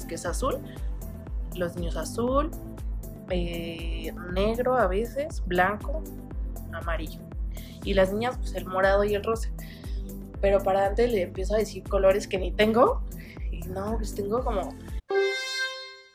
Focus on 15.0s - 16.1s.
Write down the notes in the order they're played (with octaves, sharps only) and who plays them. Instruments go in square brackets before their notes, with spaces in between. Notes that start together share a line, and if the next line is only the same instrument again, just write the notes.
[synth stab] G4 [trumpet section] C5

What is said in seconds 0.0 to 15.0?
que es azul, los niños azul, eh, negro a veces, blanco, amarillo. Y las niñas, pues el morado y el rosa. Pero para antes le empiezo a decir colores que ni tengo. Y no, pues tengo como